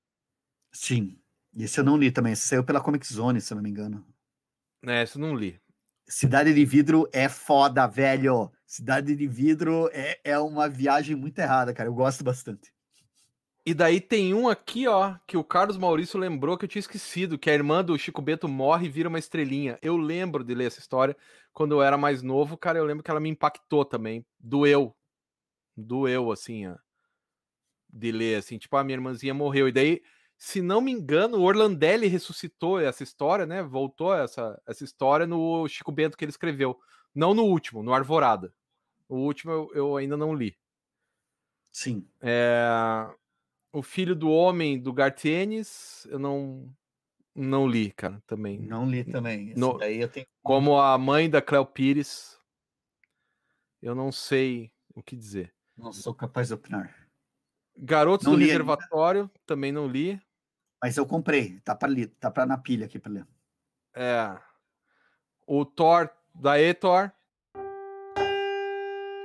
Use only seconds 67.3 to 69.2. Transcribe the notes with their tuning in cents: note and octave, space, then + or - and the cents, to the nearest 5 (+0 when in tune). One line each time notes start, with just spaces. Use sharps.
G4 +0
G4 +20